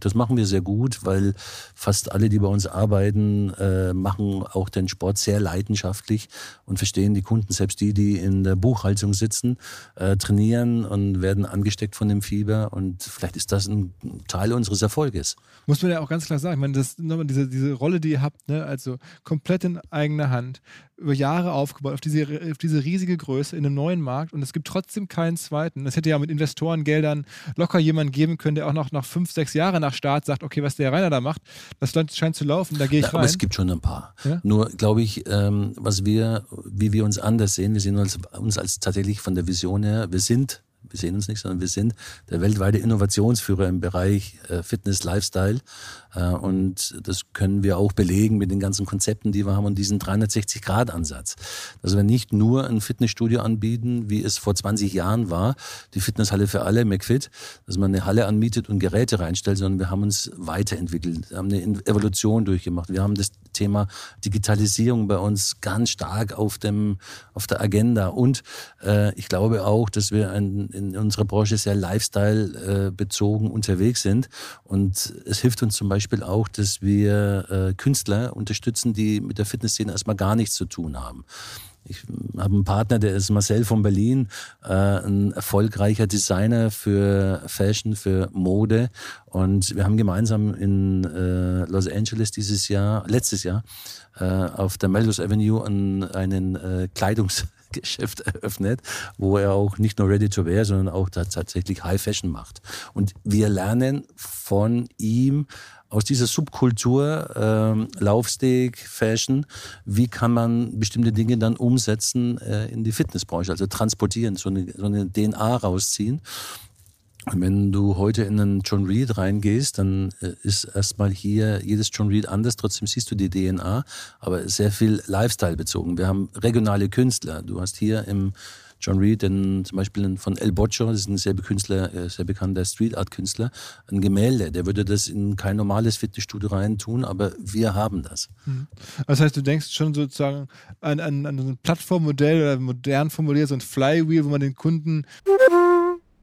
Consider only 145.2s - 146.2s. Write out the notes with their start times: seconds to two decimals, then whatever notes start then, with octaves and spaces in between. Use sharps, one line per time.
145.27 G4
145.38 C5
145.50 F4